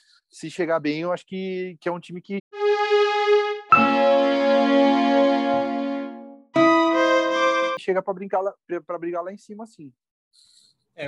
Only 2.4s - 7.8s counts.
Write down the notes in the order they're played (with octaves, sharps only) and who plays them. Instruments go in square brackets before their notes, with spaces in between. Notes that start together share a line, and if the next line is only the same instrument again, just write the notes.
[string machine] G#4
[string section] A#3 C#4 F4 [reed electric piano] E6
[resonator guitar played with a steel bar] E4 [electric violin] B5 D#6
[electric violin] C5 D#5
C5 D6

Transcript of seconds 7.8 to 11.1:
chega para brincar para brigar lá em cima, sim. É,